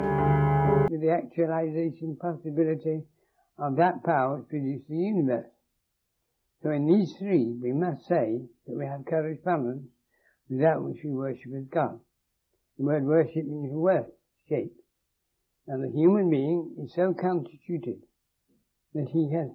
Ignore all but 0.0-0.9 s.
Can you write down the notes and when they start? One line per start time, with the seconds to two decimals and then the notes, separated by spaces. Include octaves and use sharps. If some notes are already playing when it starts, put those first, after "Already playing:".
Already playing: D2 C#3 G3
0.18 D2
0.64 C#3 G3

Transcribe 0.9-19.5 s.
with the actualization possibility of that power which produced the universe. So in these three, we must say that we have correspondence with that which we worship as God. The word worship means worth, shape. And the human being is so constituted that he has